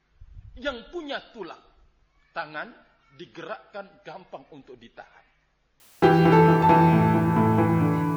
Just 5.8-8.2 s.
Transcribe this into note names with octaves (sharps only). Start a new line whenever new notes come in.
E3 G4
E3
A4
E3
A5
E3
A2
E3
A2
E3
D3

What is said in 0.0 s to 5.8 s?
yang punya tulang. Tangan digerakkan gampang untuk ditahan.